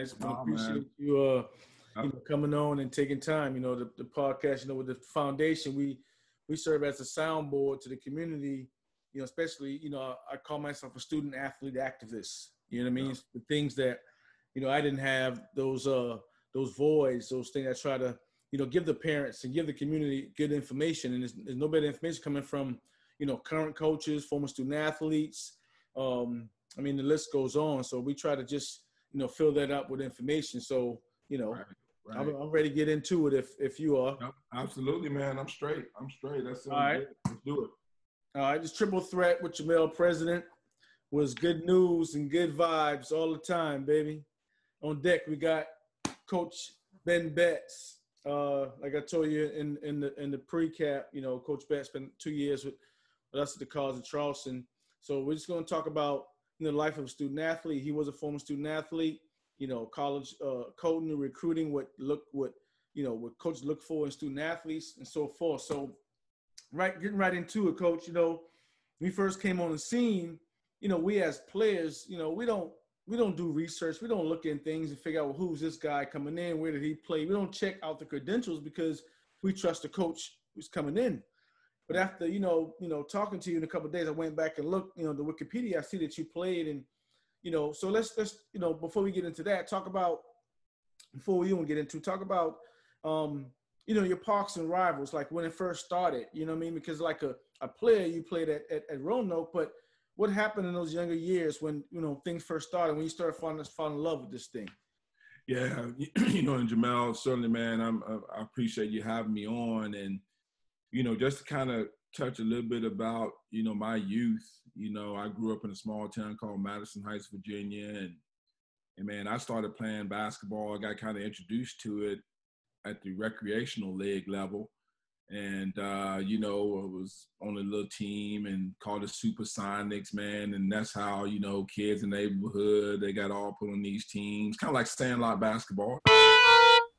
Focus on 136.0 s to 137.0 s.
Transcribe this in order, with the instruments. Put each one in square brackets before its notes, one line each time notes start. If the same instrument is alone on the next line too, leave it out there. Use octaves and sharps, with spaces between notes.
[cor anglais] A4 [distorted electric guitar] B4
[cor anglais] A#4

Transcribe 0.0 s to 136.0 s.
I just Nah, appreciate man. you, uh, you know, coming on and taking time. You know, the, the podcast. You know, with the foundation, we we serve as a soundboard to the community. You know, especially you know, I call myself a student athlete activist. You know what I mean? The things that you know I didn't have those uh those voids, those things I try to you know give the parents and give the community good information. And there's, there's no better information coming from you know current coaches, former student athletes. Um, I mean, the list goes on. So we try to just, you know, fill that up with information. So, you know, Right. Right. I'm, I'm ready to get into it if if you are. Yep, Absolutely, man. I'm straight. I'm straight. That's All right. Let's do it. All right, just triple threat with Jamel President was good news and good vibes all the time, baby. On deck, we got Coach Ben Betts. Uh, like I told you in in the in the pre-cap, you know, Coach Betts spent two years with, at the College of Charleston. So we're just going to talk about you know the life of a student athlete. He was a former student athlete. You know, college uh, coding and recruiting. What look what you know what coaches look for in student athletes and so forth. So right getting right into it coach you know we first came on the scene you know we as players you know we don't we don't do research we don't look in things and figure out well, who's this guy coming in where did he play we don't check out the credentials because we trust the coach who's coming in but after you know you know talking to you in a couple days i went back and looked you know the wikipedia i see that you played and you know so let's let's you know before we get into that talk about before we even get into talk about um you know, your Parks and rivals, like when it first started, you know what I mean? Because like a, a player, you played at, at, at Roanoke, but what happened in those younger years when, you know, things first started, when you started falling, falling in love with this thing? Yeah, you know, and Jamal, certainly, man, I'm, I appreciate you having me on, and you know, just to kind of touch a little bit about you know my youth. You know, I grew up in a small town called Madison Heights, Virginia, and and man, I started playing basketball. I got kind of introduced to it at the recreational league level, and uh, you know, I was on a little team and called the Supersonics, man, and that's how you know kids in the neighborhood they got all put on these teams, kind of like Sandlot basketball.